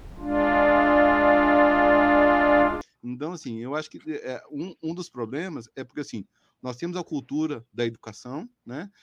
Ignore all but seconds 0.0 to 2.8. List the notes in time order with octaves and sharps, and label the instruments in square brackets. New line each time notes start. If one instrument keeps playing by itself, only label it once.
[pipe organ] G#3 D4 F4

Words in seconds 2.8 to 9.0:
Então, assim, eu acho que é, um, um dos problemas é porque assim nós temos a cultura da educação, né?